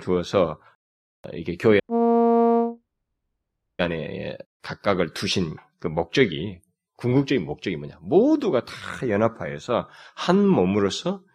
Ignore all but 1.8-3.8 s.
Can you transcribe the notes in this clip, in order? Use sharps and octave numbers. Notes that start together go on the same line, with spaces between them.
A#3